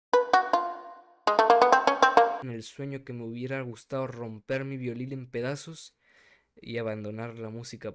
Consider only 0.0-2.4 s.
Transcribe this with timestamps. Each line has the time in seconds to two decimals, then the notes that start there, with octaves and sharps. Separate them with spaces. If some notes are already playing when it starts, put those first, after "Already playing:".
0.13 B4
0.33 F#4
0.53 F4
1.27 G#3
1.39 A3
1.50 A#3
1.62 B3
1.72 C4
1.87 C#4
2.02 C4
2.17 A#3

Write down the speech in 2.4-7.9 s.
en el sueño que me hubiera gustado romper mi violín en pedazos y abandonar la música